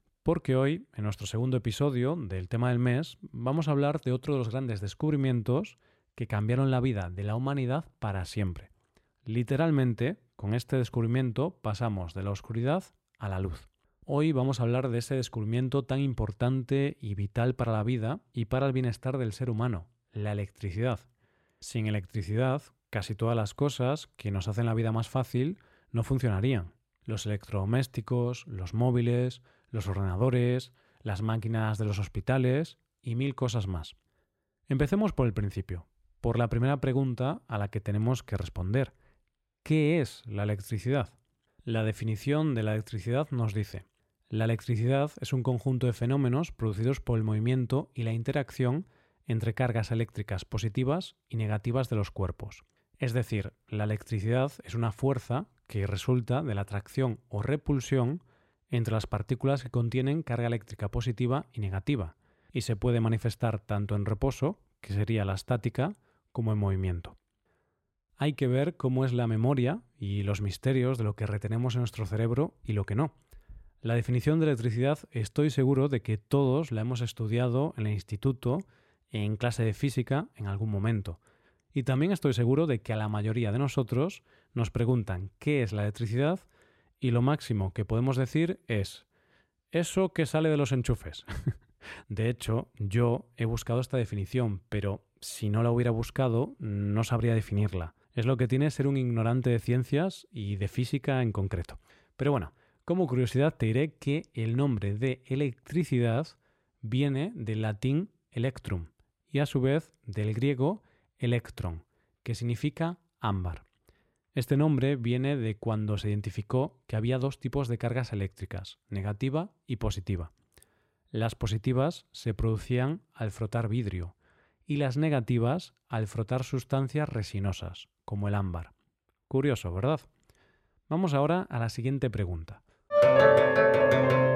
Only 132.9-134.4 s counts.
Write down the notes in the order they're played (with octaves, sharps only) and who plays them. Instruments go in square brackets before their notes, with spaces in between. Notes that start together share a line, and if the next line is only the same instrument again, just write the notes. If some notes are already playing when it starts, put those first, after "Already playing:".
Already playing: [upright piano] D5
[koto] C3
[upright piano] C#5
[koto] A3 [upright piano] D5
[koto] C3
[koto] A3 [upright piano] C#5
[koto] C3
[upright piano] C#5
[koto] C3
[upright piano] C5
[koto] C3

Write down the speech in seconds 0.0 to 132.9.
porque hoy, en nuestro segundo episodio del tema del mes, vamos a hablar de otro de los grandes descubrimientos que cambiaron la vida de la humanidad para siempre. Literalmente, con este descubrimiento pasamos de la oscuridad a la luz. Hoy vamos a hablar de ese descubrimiento tan importante y vital para la vida y para el bienestar del ser humano, la electricidad. Sin electricidad, casi todas las cosas que nos hacen la vida más fácil no funcionarían. Los electrodomésticos, los móviles, los ordenadores, las máquinas de los hospitales y mil cosas más. Empecemos por el principio, por la primera pregunta a la que tenemos que responder. ¿Qué es la electricidad? La definición de la electricidad nos dice, la electricidad es un conjunto de fenómenos producidos por el movimiento y la interacción entre cargas eléctricas positivas y negativas de los cuerpos. Es decir, la electricidad es una fuerza que resulta de la atracción o repulsión entre las partículas que contienen carga eléctrica positiva y negativa, y se puede manifestar tanto en reposo, que sería la estática, como en movimiento. Hay que ver cómo es la memoria y los misterios de lo que retenemos en nuestro cerebro y lo que no. La definición de electricidad estoy seguro de que todos la hemos estudiado en el instituto, en clase de física, en algún momento. Y también estoy seguro de que a la mayoría de nosotros nos preguntan qué es la electricidad y lo máximo que podemos decir es eso que sale de los enchufes. de hecho, yo he buscado esta definición, pero si no la hubiera buscado, no sabría definirla. Es lo que tiene ser un ignorante de ciencias y de física en concreto. Pero bueno, como curiosidad te diré que el nombre de electricidad viene del latín electrum y a su vez del griego electron, que significa ámbar. Este nombre viene de cuando se identificó que había dos tipos de cargas eléctricas, negativa y positiva. Las positivas se producían al frotar vidrio y las negativas al frotar sustancias resinosas, como el ámbar. Curioso, ¿verdad? Vamos ahora a la siguiente pregunta.